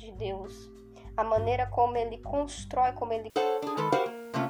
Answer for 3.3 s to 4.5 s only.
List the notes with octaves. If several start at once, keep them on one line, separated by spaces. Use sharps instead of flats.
A4 C5 C#5 F#5
D4 G#4
D#3 G#3 A4 B4
F#4 G4 A#4 C5 F5 F#5
A#3
C3 A3 A#3 C#4 F4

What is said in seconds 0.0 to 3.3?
de Deus, a maneira como ele constrói, como ele